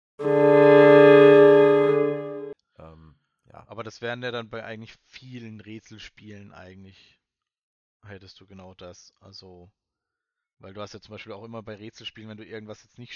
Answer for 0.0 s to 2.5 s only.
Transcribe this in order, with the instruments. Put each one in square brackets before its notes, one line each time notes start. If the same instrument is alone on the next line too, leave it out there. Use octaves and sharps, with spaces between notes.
[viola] D3 G#4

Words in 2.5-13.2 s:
ähm, ja. Aber das wären ja dann bei eigentlich vielen Rätselspielen eigentlich, hättest du genau das. Also, weil du hast ja zum Beispiel auch immer bei Rätselspielen, wenn du irgendwas jetzt nicht